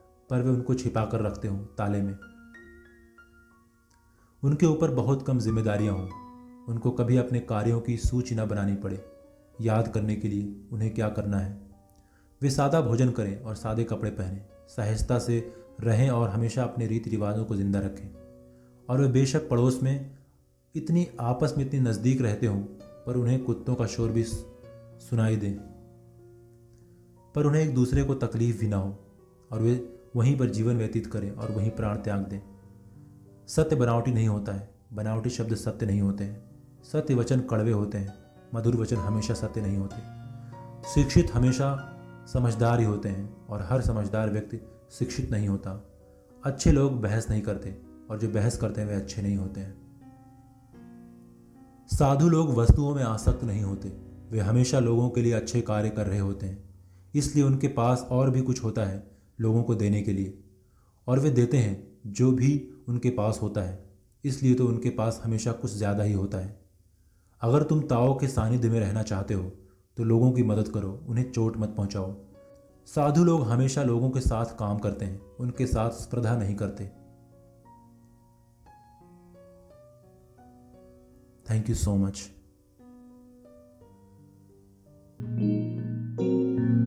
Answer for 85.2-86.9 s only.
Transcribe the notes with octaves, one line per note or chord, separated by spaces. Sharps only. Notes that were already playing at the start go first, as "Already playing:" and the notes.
Already playing: A#2 G#3
F3 G#3 D#4
A#2
F#3 C4 F#4 A#4
A#2